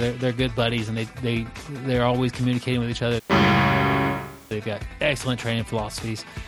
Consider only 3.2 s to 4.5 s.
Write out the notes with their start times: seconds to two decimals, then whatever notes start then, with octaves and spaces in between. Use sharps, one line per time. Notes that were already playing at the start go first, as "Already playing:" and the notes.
3.30 C#2 F#2 A2 G3